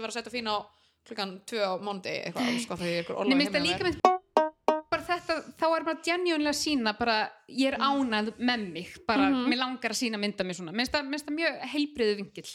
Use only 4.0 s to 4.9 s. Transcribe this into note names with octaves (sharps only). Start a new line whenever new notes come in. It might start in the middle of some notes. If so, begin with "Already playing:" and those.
F#4
D#4
D#4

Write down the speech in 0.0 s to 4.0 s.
að vera sætt og fín á klukkan 2 á mánuði eitthvað, sko, þegar ég er ykkur Nei, minnst það líka mynd